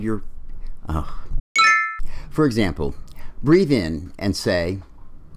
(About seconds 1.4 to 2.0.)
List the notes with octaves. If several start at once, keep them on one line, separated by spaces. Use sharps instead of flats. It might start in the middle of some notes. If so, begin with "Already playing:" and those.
E6 A6 C7 C#7 D#7